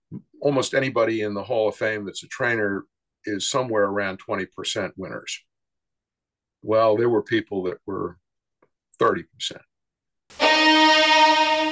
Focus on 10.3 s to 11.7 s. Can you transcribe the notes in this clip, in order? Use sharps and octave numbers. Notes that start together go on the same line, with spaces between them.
D#4